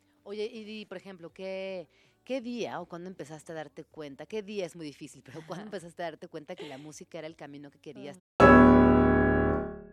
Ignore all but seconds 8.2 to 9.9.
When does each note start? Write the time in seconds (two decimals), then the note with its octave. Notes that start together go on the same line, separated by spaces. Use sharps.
8.40 D1 B3 C#5 E6